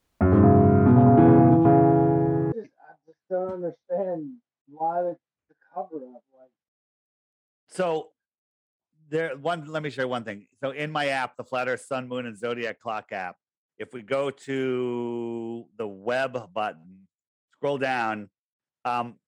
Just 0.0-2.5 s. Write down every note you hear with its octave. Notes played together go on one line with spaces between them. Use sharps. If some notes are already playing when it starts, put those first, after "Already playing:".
F#2
G#2
C#3
B2
C#3
C#3
E3
C#3
C#3
E3
C#3